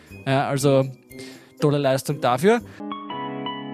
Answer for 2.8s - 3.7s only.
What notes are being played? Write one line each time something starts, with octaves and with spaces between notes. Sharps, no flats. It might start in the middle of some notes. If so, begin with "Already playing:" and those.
Already playing: G#3 D4
C#6
C#3 G#3 B3 E4 B5
B5